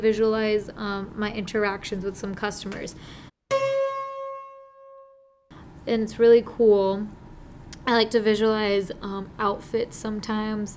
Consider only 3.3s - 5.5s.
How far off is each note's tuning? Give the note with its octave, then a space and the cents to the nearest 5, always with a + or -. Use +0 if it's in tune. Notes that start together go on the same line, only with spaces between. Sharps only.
C#5 -35